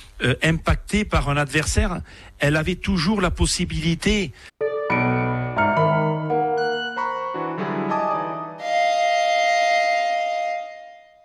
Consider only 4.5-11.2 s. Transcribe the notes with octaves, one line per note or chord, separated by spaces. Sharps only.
A4 D5
B1 B5 C#7 D7
G#2 E5 A#5 F6 C#7
D#3 B5
A#3 F#5
F#6
C5 A#5 B5 C#6
E3 D4 F#4
D3 F#3 G3 E4 G#4
D#5 E5 G#5 A5 D6 D#6
E3 D#4 D5
D#5 F5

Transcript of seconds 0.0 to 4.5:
euh, impactée par un adversaire, elle avait toujours la possibilité,